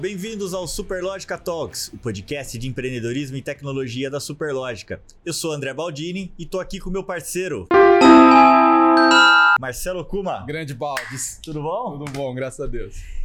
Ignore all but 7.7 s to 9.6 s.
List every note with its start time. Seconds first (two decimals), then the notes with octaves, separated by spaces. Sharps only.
7.71 F4 G4
8.01 C4 E4 A5 D#6 E6
8.31 G#5
8.97 G6
9.11 B5 F6 E7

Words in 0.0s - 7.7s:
bem-vindos ao Superlógica Talks, o podcast de empreendedorismo e tecnologia da Superlógica. Eu sou André Baldini e tô aqui com meu parceiro,